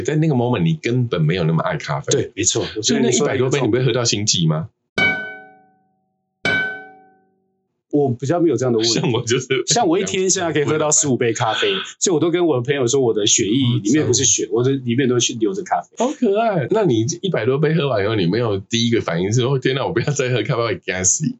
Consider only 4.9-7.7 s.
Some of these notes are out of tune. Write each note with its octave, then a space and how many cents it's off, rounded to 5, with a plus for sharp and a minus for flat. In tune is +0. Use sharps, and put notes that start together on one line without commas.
F#5 +35
F#5 +45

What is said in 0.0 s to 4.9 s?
在那个 moment，你根本没有那么爱咖啡，，对，没错。所以那一百多杯你不不会喝到心悸吗？